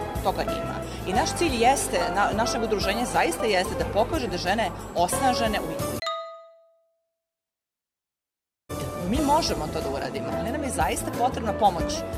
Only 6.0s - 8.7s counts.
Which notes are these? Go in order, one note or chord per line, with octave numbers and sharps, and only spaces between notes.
E5 D#6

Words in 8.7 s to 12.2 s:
mi možemo to da uradimo, ali nam je zaista potrebna pomoć